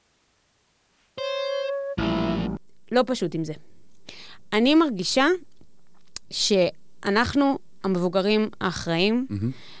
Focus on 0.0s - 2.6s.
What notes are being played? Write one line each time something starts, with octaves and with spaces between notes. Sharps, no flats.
C5 C#5
A1 F3 G3 A#3 E4